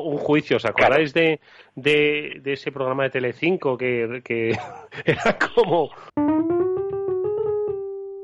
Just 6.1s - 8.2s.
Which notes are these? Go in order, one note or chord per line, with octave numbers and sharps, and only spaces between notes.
D4
D#4
E4
F4
F#4
G4
G4
F#4
G#4
A4
G#4
G4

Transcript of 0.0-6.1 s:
un juicio. ¿Os acordáis de, de, de, ese programa de Telecinco que, que era como